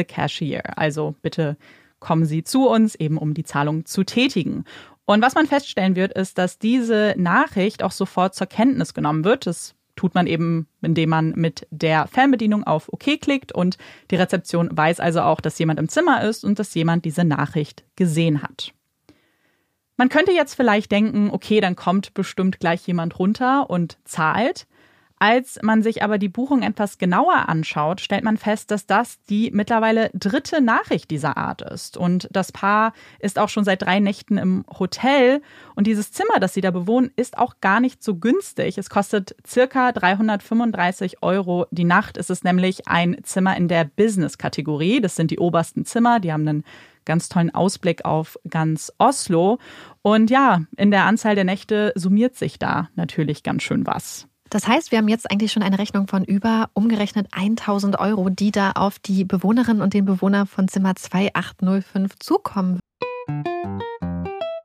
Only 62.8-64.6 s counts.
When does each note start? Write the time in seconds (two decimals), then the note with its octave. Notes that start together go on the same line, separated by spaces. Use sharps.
63.02 B4
63.28 D3
63.46 F4
63.64 G2
63.80 A#4
64.02 F2
64.25 G4
64.41 E5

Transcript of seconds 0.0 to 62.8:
cashier. Also bitte kommen Sie zu uns, eben um die Zahlung zu tätigen. Und was man feststellen wird, ist, dass diese Nachricht auch sofort zur Kenntnis genommen wird. Das tut man eben, indem man mit der Fernbedienung auf OK klickt und die Rezeption weiß also auch, dass jemand im Zimmer ist und dass jemand diese Nachricht gesehen hat. Man könnte jetzt vielleicht denken, okay, dann kommt bestimmt gleich jemand runter und zahlt. Als man sich aber die Buchung etwas genauer anschaut, stellt man fest, dass das die mittlerweile dritte Nachricht dieser Art ist. Und das Paar ist auch schon seit drei Nächten im Hotel. Und dieses Zimmer, das sie da bewohnen, ist auch gar nicht so günstig. Es kostet circa 335 Euro die Nacht. Es ist nämlich ein Zimmer in der Business-Kategorie. Das sind die obersten Zimmer. Die haben einen ganz tollen Ausblick auf ganz Oslo. Und ja, in der Anzahl der Nächte summiert sich da natürlich ganz schön was. Das heißt, wir haben jetzt eigentlich schon eine Rechnung von über umgerechnet 1000 Euro, die da auf die Bewohnerinnen und den Bewohner von Zimmer 2805 zukommen